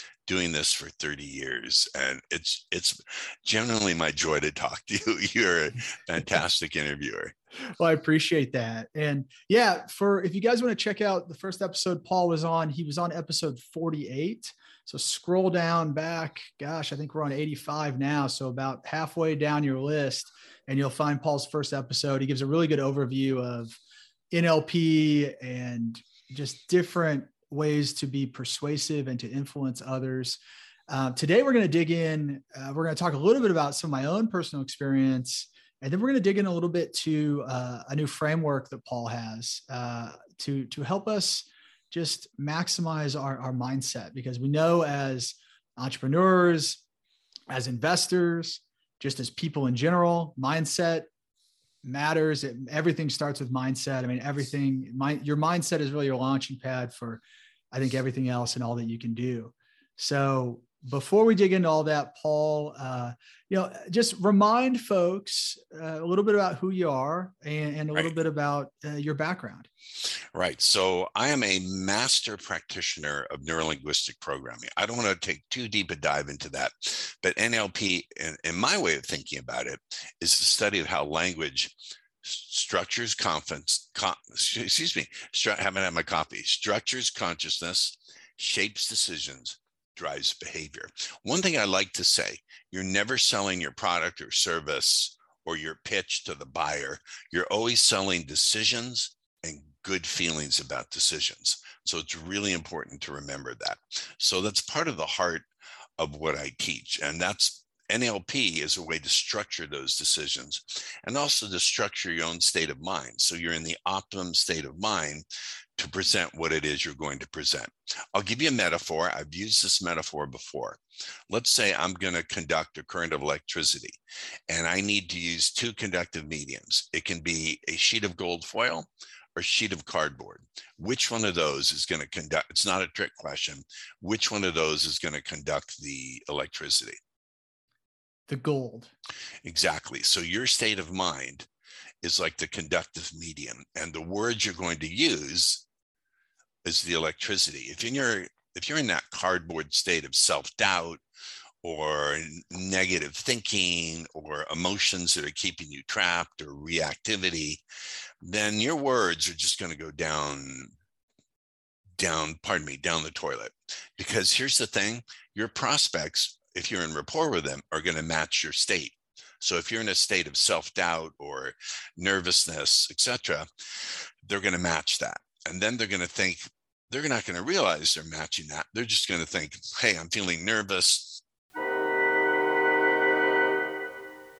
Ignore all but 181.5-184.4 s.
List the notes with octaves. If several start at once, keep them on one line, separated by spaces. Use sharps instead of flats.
D#2 C3 D#4 F#5 B5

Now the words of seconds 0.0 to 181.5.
doing this for 30 years and it's it's genuinely my joy to talk to you. You're a fantastic interviewer. Well i appreciate that. And yeah for if you guys want to check out the first episode paul was on he was on episode 48 so scroll down back gosh i think we're on 85 now so about halfway down your list and you'll find paul's first episode. He gives a really good overview of nlp and just different ways to be persuasive and to influence others. Uh, today, we're going to dig in. Uh, we're going to talk a little bit about some of my own personal experience, and then we're going to dig in a little bit to uh, a new framework that Paul has uh, to to help us just maximize our, our mindset because we know as entrepreneurs, as investors, just as people in general, mindset matters. It, everything starts with mindset. I mean, everything, my, your mindset is really your launching pad for I think everything else and all that you can do. So before we dig into all that, Paul, uh, you know, just remind folks uh, a little bit about who you are and, and a right. little bit about uh, your background. Right. So I am a master practitioner of neurolinguistic programming. I don't want to take too deep a dive into that, but NLP, in, in my way of thinking about it, is the study of how language structures confidence, con, excuse me, stru- haven't had my coffee, structures consciousness, shapes decisions, drives behavior. One thing I like to say, you're never selling your product or service or your pitch to the buyer. You're always selling decisions and good feelings about decisions. So it's really important to remember that. So that's part of the heart of what I teach. And that's NLP is a way to structure those decisions and also to structure your own state of mind. So you're in the optimum state of mind to present what it is you're going to present. I'll give you a metaphor. I've used this metaphor before. Let's say I'm going to conduct a current of electricity and I need to use two conductive mediums. It can be a sheet of gold foil or sheet of cardboard? Which one of those is going to conduct? It's not a trick question. Which one of those is going to conduct the electricity? The gold. Exactly. So your state of mind is like the conductive medium, and the words you're going to use is the electricity. If you're if you're in that cardboard state of self doubt or negative thinking or emotions that are keeping you trapped or reactivity, then your words are just going to go down down pardon me down the toilet because here's the thing your prospects if you're in rapport with them are going to match your state. So if you're in a state of self-doubt or nervousness etc they're going to match that. And then they're going to think they're not going to realize they're matching that. They're just going to think hey i'm feeling nervous